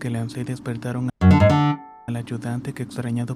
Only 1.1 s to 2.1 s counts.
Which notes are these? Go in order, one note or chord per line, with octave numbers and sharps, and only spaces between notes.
F#2
D3
G#2
D3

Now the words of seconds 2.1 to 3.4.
al ayudante que extrañado